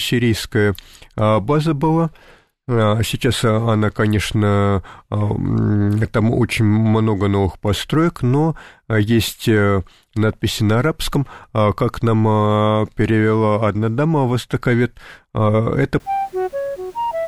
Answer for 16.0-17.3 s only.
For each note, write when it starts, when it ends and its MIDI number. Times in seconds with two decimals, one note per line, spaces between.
16.07 16.23 79
16.34 16.46 66
16.53 16.76 73
16.77 16.89 66
16.95 17.10 82
17.12 17.24 76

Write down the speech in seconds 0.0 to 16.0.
сирийская а, база была. Сейчас она, конечно, там очень много новых построек, но есть э, надписи на арабском, как нам перевела одна дама, востоковед, это